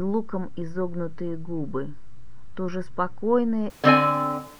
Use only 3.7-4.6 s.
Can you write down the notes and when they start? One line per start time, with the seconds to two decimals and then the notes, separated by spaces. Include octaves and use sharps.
3.84 D3 C4 D5 G#5